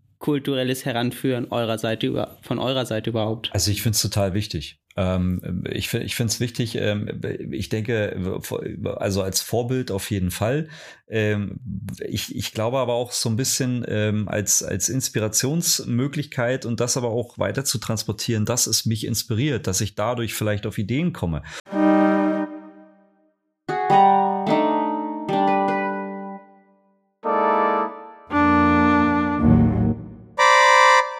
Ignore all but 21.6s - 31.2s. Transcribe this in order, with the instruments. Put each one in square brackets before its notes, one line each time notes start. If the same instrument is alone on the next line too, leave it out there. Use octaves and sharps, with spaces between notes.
[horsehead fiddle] G3 D#4
[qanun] F#4 G#4
G3 D#5 F#5 A#5
A3 D4 D#4
G3 D4
B4
B4
[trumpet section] G#3 A#3 D#4 E4 A4 D5
[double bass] F2 A#3 [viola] D4
[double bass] A1 F#3 [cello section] D#2
[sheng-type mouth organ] C5 D5 A#5 B5 D6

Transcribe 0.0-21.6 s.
kulturelles Heranführen eurer Seite über, von eurer Seite überhaupt? Also ich finde es total wichtig. Ähm, ich finde es wichtig. Ähm, ich denke, also als Vorbild auf jeden Fall. Ähm, ich, ich glaube aber auch so ein bisschen ähm, als als Inspirationsmöglichkeit und das aber auch weiter zu transportieren, dass es mich inspiriert, dass ich dadurch vielleicht auf Ideen komme.